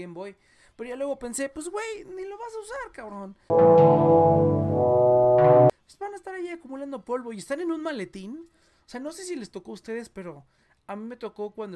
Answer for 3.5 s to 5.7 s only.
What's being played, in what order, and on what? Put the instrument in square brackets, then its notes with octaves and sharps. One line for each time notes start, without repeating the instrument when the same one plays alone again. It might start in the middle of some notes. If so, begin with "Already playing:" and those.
Already playing: [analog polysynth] A2 [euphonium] E3
[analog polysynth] G2
D3
[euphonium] E3
B2
[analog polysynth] D3
C3